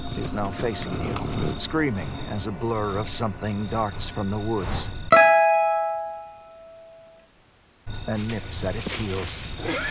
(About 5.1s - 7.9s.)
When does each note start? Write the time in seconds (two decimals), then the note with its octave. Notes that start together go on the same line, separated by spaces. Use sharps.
5.12 E5 G#5